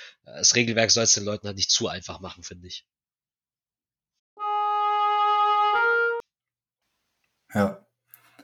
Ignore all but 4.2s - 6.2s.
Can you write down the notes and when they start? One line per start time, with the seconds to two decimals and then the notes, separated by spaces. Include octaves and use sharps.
4.40 G#4
5.74 A#4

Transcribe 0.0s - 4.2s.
Das Regelwerk soll es den Leuten halt nicht zu einfach machen, finde ich.